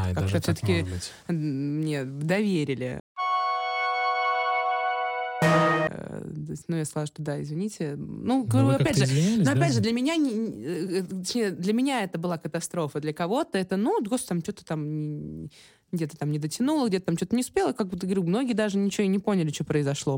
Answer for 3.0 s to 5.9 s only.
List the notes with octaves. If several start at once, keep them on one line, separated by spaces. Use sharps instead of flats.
B4 E5 F#5 C#6
D#3 E3 D#5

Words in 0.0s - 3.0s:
А, Как-то так все-таки мне доверили.